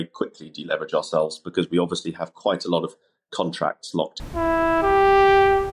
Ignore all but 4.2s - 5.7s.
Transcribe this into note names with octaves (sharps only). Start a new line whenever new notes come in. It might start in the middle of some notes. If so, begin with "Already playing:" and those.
E4
G4